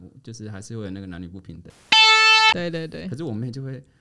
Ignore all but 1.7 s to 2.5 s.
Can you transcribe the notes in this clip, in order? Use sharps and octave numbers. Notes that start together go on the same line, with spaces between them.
A4